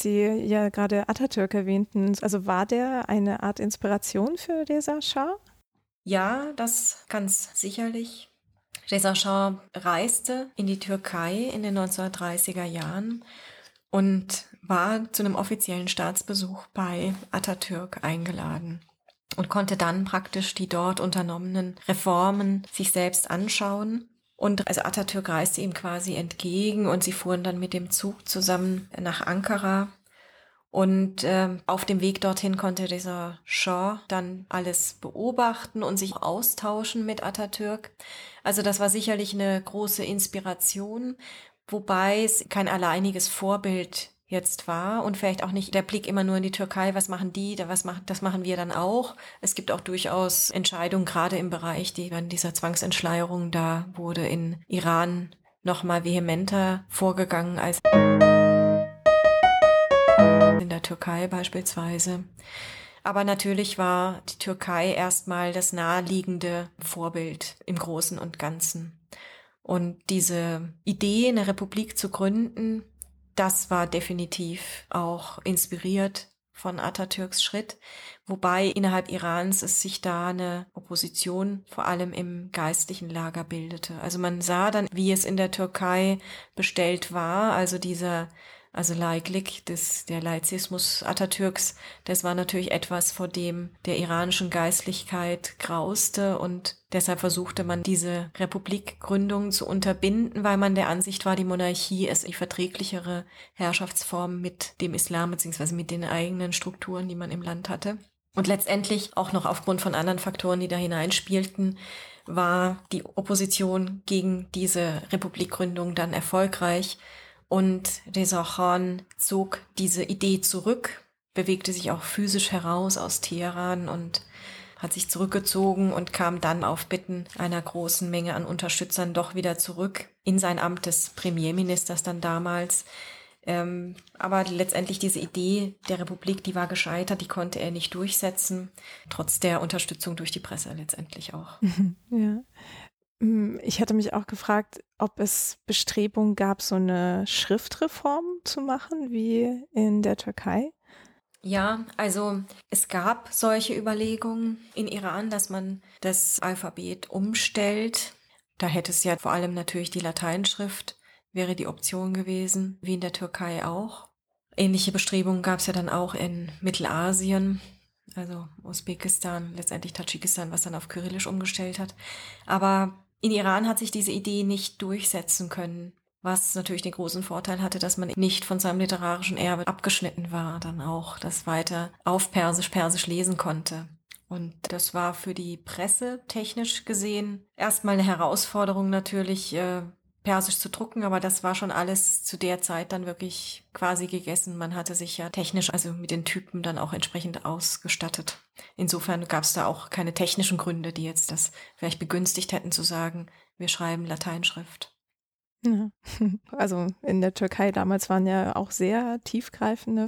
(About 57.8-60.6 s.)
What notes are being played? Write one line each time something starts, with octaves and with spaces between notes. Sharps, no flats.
D#5
G#2 D#3 C#5
D#5
D#5
D#5
F#5
D#5
C#5
E5
G#2 E3 D#5
D#5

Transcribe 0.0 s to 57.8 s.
Sie ja gerade Atatürk erwähnten, also war der eine Art Inspiration für Reza Shah? Ja, das ganz sicherlich. Reza Shah reiste in die Türkei in den 1930er Jahren und war zu einem offiziellen Staatsbesuch bei Atatürk eingeladen und konnte dann praktisch die dort unternommenen Reformen sich selbst anschauen und also Atatürk reiste ihm quasi entgegen und sie fuhren dann mit dem Zug zusammen nach Ankara. Und äh, auf dem Weg dorthin konnte dieser Shaw dann alles beobachten und sich austauschen mit Atatürk. Also das war sicherlich eine große Inspiration, wobei es kein alleiniges Vorbild jetzt war und vielleicht auch nicht der Blick immer nur in die Türkei, was machen die, was machen, das machen wir dann auch. Es gibt auch durchaus Entscheidungen, gerade im Bereich die, wenn dieser Zwangsentschleierung, da wurde in Iran noch mal vehementer vorgegangen als